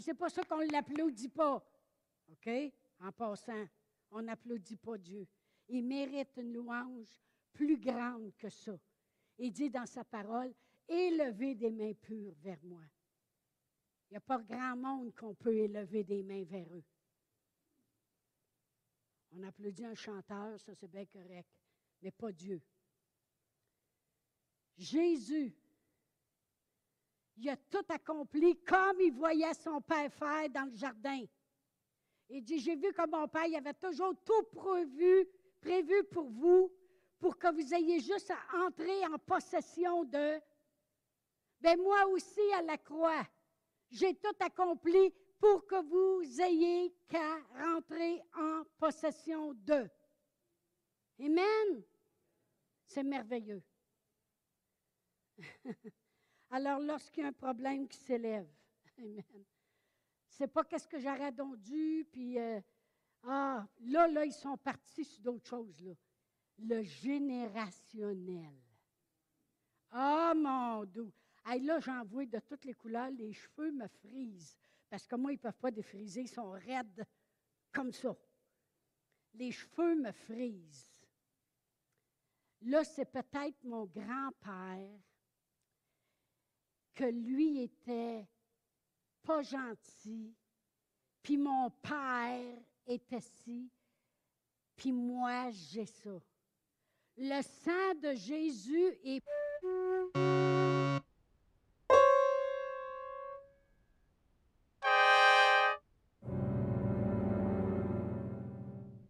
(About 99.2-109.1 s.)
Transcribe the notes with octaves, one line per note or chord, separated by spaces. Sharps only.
D5
F#4
C#3 F#4
C5 C#5
G#4 C5 D5 D#5 G5
A#1 F#2 A2 C3 G3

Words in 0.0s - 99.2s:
C'est pour ça qu'on ne l'applaudit pas. OK? En passant, on n'applaudit pas Dieu. Il mérite une louange plus grande que ça. Il dit dans sa parole, élevez des mains pures vers moi. Il n'y a pas grand monde qu'on peut élever des mains vers eux. On applaudit un chanteur, ça c'est bien correct, mais pas Dieu. Jésus, il a tout accompli comme il voyait son Père faire dans le jardin. Il dit, j'ai vu que mon Père il avait toujours tout prévu prévu pour vous, pour que vous ayez juste à entrer en possession de. Ben moi aussi à la croix, j'ai tout accompli pour que vous ayez qu'à rentrer en possession de. Amen. C'est merveilleux. Alors, lorsqu'il y a un problème qui s'élève, Amen. C'est pas qu'est-ce que j'aurais donc puis euh, ah, là, là, ils sont partis sur d'autres choses, là. Le générationnel. Ah, mon doux. là, j'en vois de toutes les couleurs, les cheveux me frisent. Parce que moi, ils ne peuvent pas défriser, ils sont raides comme ça. Les cheveux me frisent. Là, c'est peut-être mon grand-père que lui était pas gentil, puis mon père est assis, puis moi, j'ai ça. Le sang de Jésus est